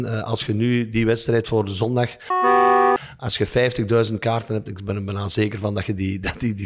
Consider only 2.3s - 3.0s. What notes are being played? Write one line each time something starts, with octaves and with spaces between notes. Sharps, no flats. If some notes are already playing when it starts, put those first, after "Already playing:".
Already playing: F#4
B3 G4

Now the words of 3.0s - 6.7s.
als je 50.000 kaarten hebt, ik ben er bijna zeker van dat, je die, dat die, die